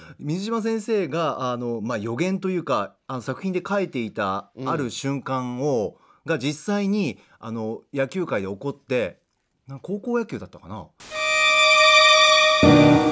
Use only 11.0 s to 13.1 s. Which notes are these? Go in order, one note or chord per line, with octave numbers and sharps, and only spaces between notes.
D#5 D6
B2 D#3 D4